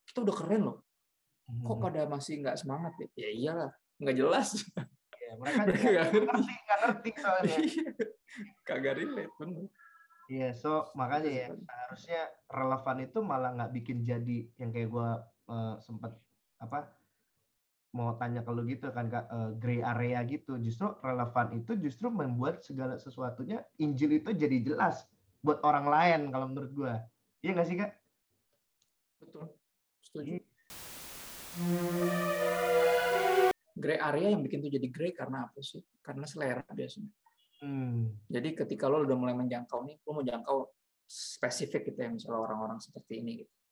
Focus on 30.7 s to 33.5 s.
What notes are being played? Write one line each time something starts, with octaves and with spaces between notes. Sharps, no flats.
F3
D5 D#5
B4 F5
B4 F5 G#5 F#6
F#4 G4 F#5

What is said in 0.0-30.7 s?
kita udah keren loh. Kok hmm. pada masih nggak semangat ya? Ya iyalah, nggak jelas. Ya, mereka nggak ngerti, nggak ngerti soalnya. Iya. Kagak relate bener. Iya, so makanya ya harusnya relevan itu malah nggak bikin jadi yang kayak gue uh, sempat apa mau tanya kalau gitu kan kak uh, gray area gitu. Justru relevan itu justru membuat segala sesuatunya Injil itu jadi jelas buat orang lain kalau menurut gue iya nggak sih kak? Betul. Setuju.